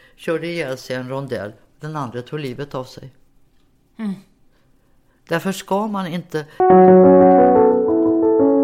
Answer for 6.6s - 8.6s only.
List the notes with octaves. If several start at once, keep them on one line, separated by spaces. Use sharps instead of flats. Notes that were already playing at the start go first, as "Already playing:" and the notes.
Already playing: F#4
F#3
F#3
C#4
F#4
B3
A4
A4
E4
E4
A4
C#4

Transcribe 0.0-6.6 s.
körde ihjäl sig i en rondell. Den andra tog livet av sig. Därför ska man inte